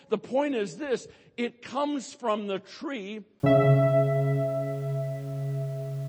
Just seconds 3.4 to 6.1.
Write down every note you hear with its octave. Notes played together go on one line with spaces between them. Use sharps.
C#3 E5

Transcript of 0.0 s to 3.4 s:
The point is this. It comes from the tree